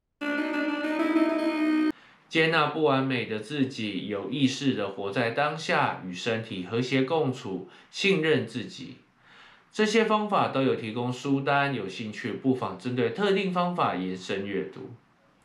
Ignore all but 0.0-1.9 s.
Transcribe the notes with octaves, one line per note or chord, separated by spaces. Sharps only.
D4
D#4
D4
D4
D#4
E4
D#4
E4
D#4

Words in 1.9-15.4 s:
接纳不完美的自己，有意识的活在当下，与身体和谐共处，信任自己。这些方法都有提供书单，有兴趣不妨针对特定方法延伸阅读。